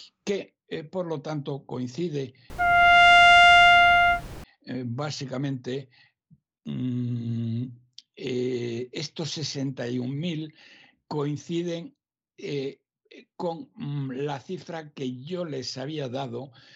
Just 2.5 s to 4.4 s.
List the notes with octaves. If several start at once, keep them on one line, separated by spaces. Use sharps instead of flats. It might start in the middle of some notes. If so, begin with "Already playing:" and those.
F5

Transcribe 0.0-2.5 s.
que eh, por lo tanto, coincide